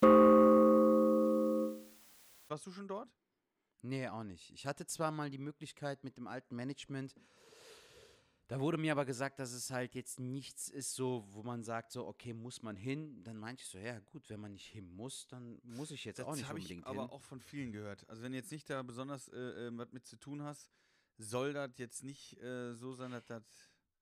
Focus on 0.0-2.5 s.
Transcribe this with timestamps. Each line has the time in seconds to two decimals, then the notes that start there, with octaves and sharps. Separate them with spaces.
0.02 A3 D#4 G4 C5 C#6 D#6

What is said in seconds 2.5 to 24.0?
Warst du schon dort? Nee, auch nicht. Ich hatte zwar mal die Möglichkeit mit dem alten Management, da wurde mir aber gesagt, dass es halt jetzt nichts ist, so, wo man sagt, so, okay, muss man hin? Dann meinte ich so, ja, gut, wenn man nicht hin muss, dann muss ich jetzt auch nicht habe ich unbedingt aber hin. auch von vielen gehört. Also wenn du jetzt nicht da besonders äh, äh, was mit zu tun hast, soll das jetzt nicht äh, so sein, dass das...